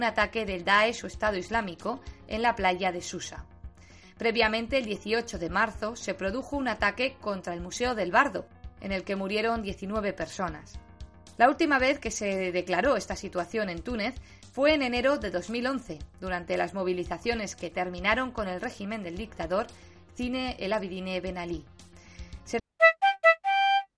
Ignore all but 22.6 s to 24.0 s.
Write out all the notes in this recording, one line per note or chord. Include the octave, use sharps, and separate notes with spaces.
E5
G5
E5
G5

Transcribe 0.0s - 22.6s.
ataque del Daesh o Estado Islámico en la playa de Susa. Previamente, el 18 de marzo, se produjo un ataque contra el Museo del Bardo, en el que murieron 19 personas. La última vez que se declaró esta situación en Túnez fue en enero de 2011, durante las movilizaciones que terminaron con el régimen del dictador Cine El Abidine Ben Ali. Se